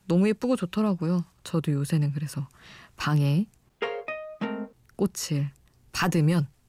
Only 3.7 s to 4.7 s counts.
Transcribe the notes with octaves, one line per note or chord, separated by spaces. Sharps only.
G#4 A#4 C5 C#5 F5
D#5
G#3 A3 C4 A#4